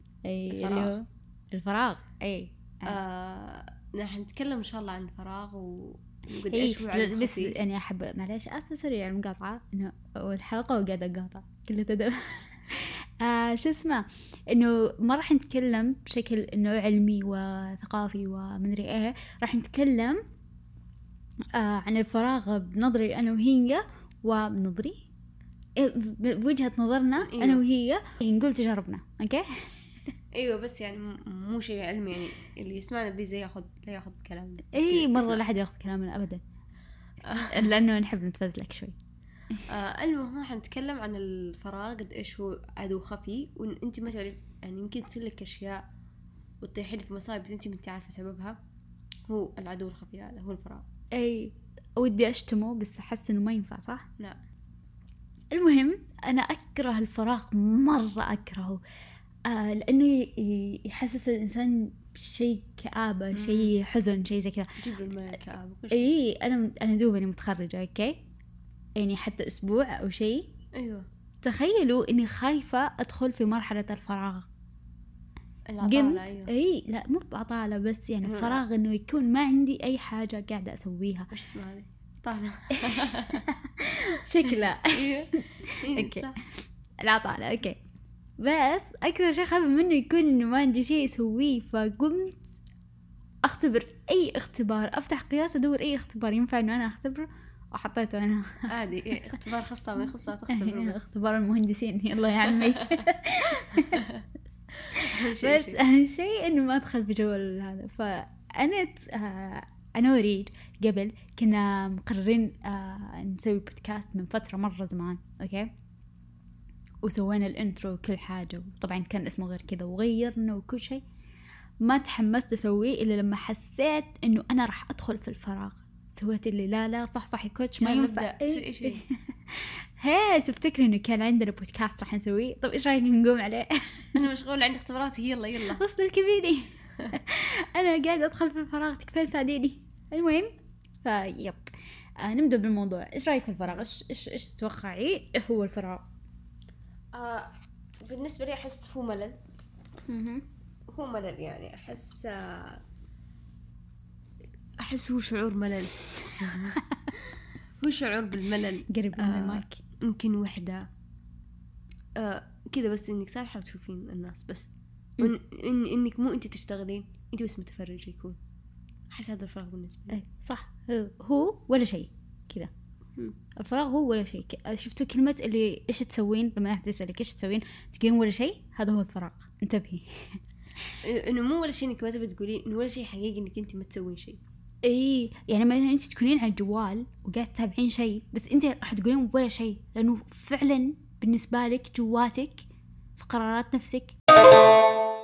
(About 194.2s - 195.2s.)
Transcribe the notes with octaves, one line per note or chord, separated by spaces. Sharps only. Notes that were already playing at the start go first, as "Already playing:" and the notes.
D#4
A3
C5
A3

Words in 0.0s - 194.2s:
أي الفراغ. اللي الفراغ. أي آه، نحن نتكلم إن شاء الله عن الفراغ و- وقد إيه إيش هو بس يعني أحب معليش آسفة سوري على المقاطعة. إنه أول حلقة وقاعدة أقاطع كله تدب. آه شو اسمه؟ إنه ما راح نتكلم بشكل إنه علمي وثقافي ومدري إيه. راح نتكلم آه عن الفراغ بنظري أنا وهي وبنظري إيه، بوجهة نظرنا أيوه. أنا وهي نقول تجاربنا أوكي؟ إيوه بس يعني مو شيء علمي يعني اللي يسمعنا بيزا ياخذ لا ياخذ كلامنا اي يسمع. لا أحد ياخذ كلامنا أبدا. لأنه نحب نتفزلك شوي. آه المهم حنتكلم عن الفراغ قد إيش هو عدو خفي وإن أنت مثلا يعني يمكن تصير لك أشياء وتطيحي لك مصايب أنت ما أنت عارفة سببها هو العدو الخفي هذا هو الفراغ. أي ودي أشتمه بس أحس إنه ما ينفع صح؟ نعم المهم أنا أكره الفراغ مرة أكرهه آه لأنه يحسس الإنسان بشيء كآبة شيء حزن شيء زي كذا. جيب الماء شيء إي أنا أنا دوبني متخرجة أوكي؟ يعني حتى أسبوع أو شيء. أيوه. تخيلوا إني خايفة أدخل في مرحلة الفراغ. قمت أيوه إي لا مو بعطالة بس يعني. فراغ إنه يكون ما عندي أي حاجة قاعدة أسويها وش اسمها هذه؟ طالع شكلها إيه، أوكي. صح. العطالة أوكي بس أكثر شيء خايفة منه يكون إنه ما عندي شيء أسويه فقمت أختبر أي اختبار أفتح قياس أدور أي اختبار ينفع إنه أنا أختبره وحطيته أنا عادي إيه، اختبار خاصة ما يخصها تختبر بس. اختبار المهندسين يلا يا عمي بس. أهم شيء إنه ما أدخل في جو هذا. فأنا آه، أنا وأريج قبل كنا مقررين آه، نسوي بودكاست من فترة مرة زمان أوكي؟ وسوينا ال intro وكل حاجة. وطبعا كان اسمه غير كذا وغيرنا وكل شيء. ما تحمست أسويه إلا لما حسيت إنه أنا راح أدخل في الفراغ. سويت اللي لا لا صح صح يا كوتش ما ينفع. هي تفتكري إنه كان عندنا بودكاست راح نسويه؟ طب إيش رأيك نقوم عليه؟ أنا مشغولة عندي اختبارات يلا يلا. بس تذكريني أنا قاعدة أدخل في الفراغ تكفين ساعديني المهم فيب آه نبدأ بالموضوع. إيش رأيك في الفراغ؟ إيش إيش إيش تتوقعي إيش هو الفراغ؟ آه بالنسبة لي أحس هو ملل. هو ملل يعني أحس آه أحس هو شعور ملل. هو شعور بالملل. قرب من آه. المايك. يمكن وحدة. آه كذا بس إنك سالحة وتشوفين الناس بس. وإن إن إنك مو أنت تشتغلين أنت بس متفرجة يكون. أحس هذا الفراغ بالنسبة لي. إيه صح. هو- ولا شيء. كذا. الفراغ هو ولا شيء. شفتوا كلمة اللي إيش تسوين؟ لما أحد يسألك إيش تسوين؟ تقولين ولا شيء؟ هذا هو الفراغ. انتبهي. إنه مو ولا شيء إنك ما تبي تقولين إنه ولا شيء حقيقي إنك أنت ما تسوين شيء. إي يعني مثلا انت تكونين على الجوال وقاعد تتابعين شيء بس أنت راح تقولين ولا شيء لأنه فعلا بالنسبة لك جواتك في قرارات نفسك